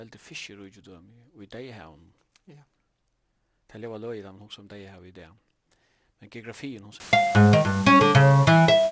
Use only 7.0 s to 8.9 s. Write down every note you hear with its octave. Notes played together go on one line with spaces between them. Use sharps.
F5
G#2
D#3
G2
C#4
D3
C#3
E3
E5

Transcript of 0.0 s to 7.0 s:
veldig fischer i judøm og i deihavn. Ja. Det er lever løy i dem, hos om deihav i det. Men geografien hos